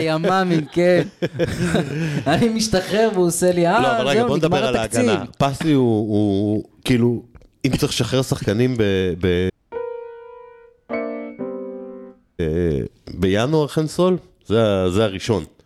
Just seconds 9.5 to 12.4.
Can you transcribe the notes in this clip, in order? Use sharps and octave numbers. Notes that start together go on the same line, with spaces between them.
A#4 B4
A#3 D4 C5 E5 C#7
G3 B3 C4